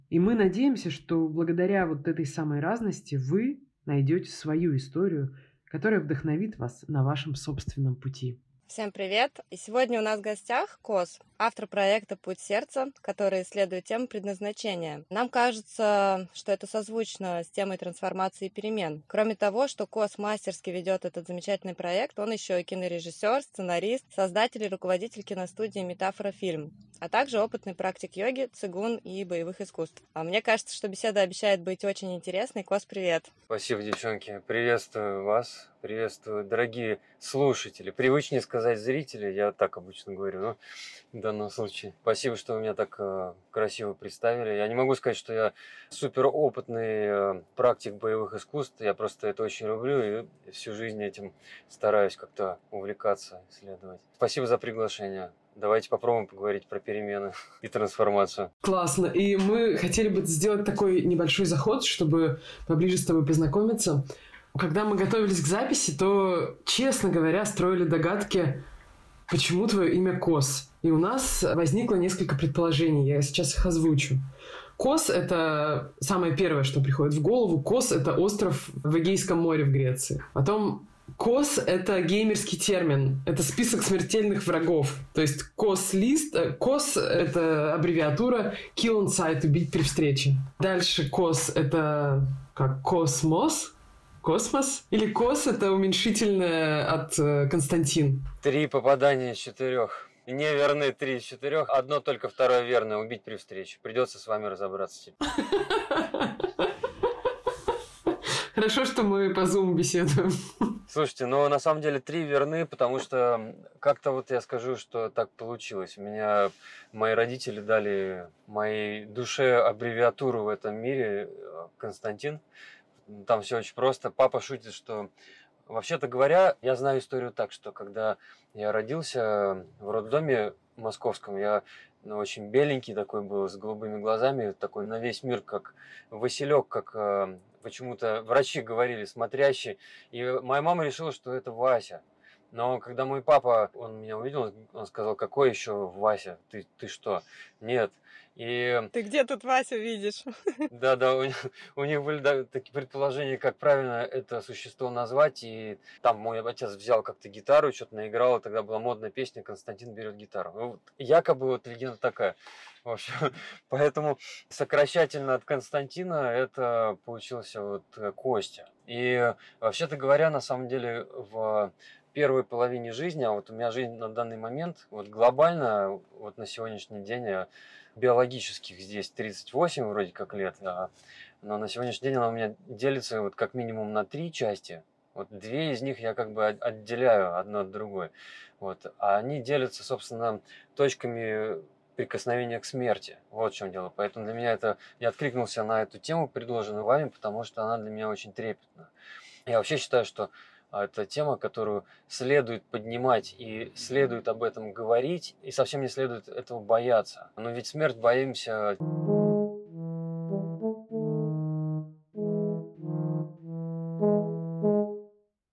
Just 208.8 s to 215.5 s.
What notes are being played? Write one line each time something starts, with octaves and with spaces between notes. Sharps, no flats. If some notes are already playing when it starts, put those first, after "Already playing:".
Already playing: D#3 F3
G#3
E3
G3
A3
D#3 A3
E3 G#3
D#3 F3
E3
G#3
G#3